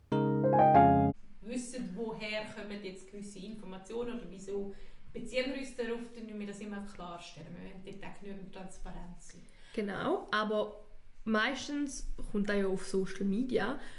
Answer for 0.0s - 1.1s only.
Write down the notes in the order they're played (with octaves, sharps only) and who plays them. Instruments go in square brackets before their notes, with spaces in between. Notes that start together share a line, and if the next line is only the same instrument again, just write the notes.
[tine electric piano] C#3 G#3 D#4 A#4
[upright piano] C5
G#5
D#5 G5
[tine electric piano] F2 C#3 G#3 C#4 [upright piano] F5 G#5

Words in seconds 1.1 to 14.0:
wisst, woher kommen jetzt gewisse Informationen oder wieso beziehen wir uns darauf, dann müssen wir das immer klarstellen. Wir wollen dort auch genügend transparent sein. Genau, aber meistens kommt das ja auf Social Media